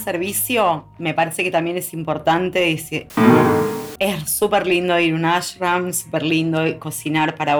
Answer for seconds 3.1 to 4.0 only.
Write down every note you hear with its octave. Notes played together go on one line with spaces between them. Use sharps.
A2
B2
D#3
G#2
D3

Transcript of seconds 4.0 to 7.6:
es súper lindo ir a un ashram, súper lindo cocinar para